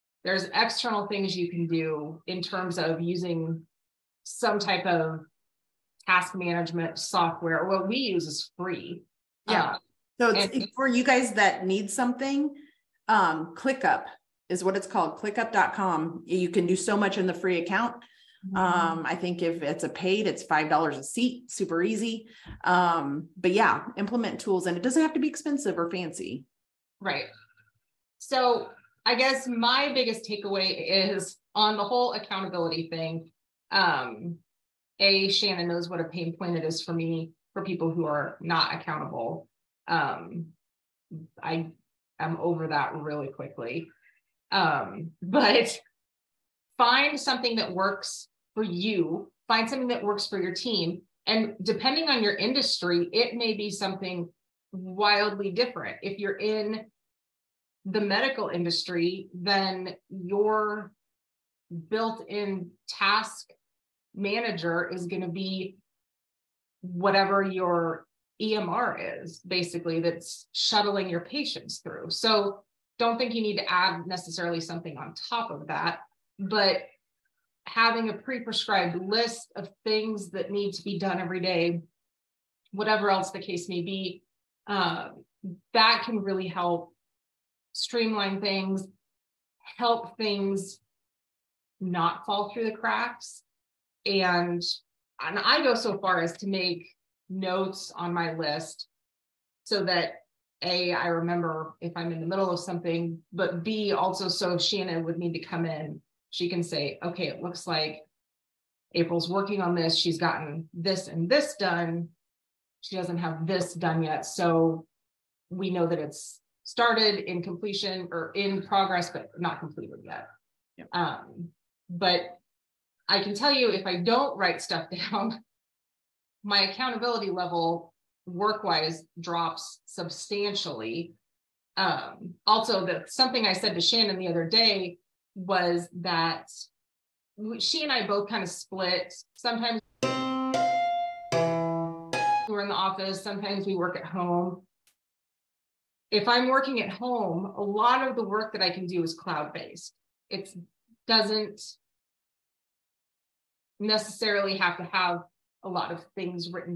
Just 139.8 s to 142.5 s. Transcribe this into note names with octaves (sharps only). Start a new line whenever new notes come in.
C4
F5
E3
G#5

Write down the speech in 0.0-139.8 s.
there's external things you can do in terms of using some type of task management software. What we use is free. Yeah. Um, so it's, and, for you guys that need something, um, ClickUp is what it's called. ClickUp.com. You can do so much in the free account. Mm-hmm. Um, I think if it's a paid, it's five dollars a seat, super easy. Um, but yeah, implement tools, and it doesn't have to be expensive or fancy. Right. So I guess my biggest takeaway is on the whole accountability thing. Um, a Shannon knows what a pain point it is for me for people who are not accountable. Um, I am over that really quickly. Um, but find something that works for you, find something that works for your team. And depending on your industry, it may be something wildly different. If you're in the medical industry, then your built in task manager is going to be whatever your EMR is, basically, that's shuttling your patients through. So don't think you need to add necessarily something on top of that, but having a pre prescribed list of things that need to be done every day, whatever else the case may be, uh, that can really help streamline things, help things not fall through the cracks. And, and I go so far as to make notes on my list so that A, I remember if I'm in the middle of something, but B, also so if Shannon would need to come in, she can say, okay, it looks like April's working on this. She's gotten this and this done. She doesn't have this done yet. So we know that it's started in completion or in progress, but not completed yet. Yep. Um, but I can tell you if I don't write stuff down, my accountability level work wise drops substantially. Um, also, that something I said to Shannon the other day was that she and I both kind of split. Sometimes